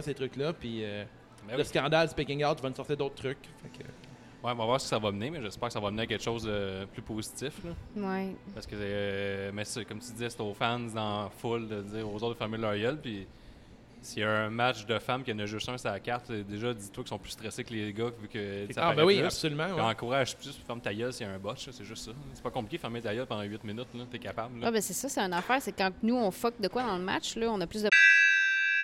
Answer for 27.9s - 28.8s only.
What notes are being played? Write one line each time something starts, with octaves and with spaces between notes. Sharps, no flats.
G6 G#6 B6 D7 E7 F7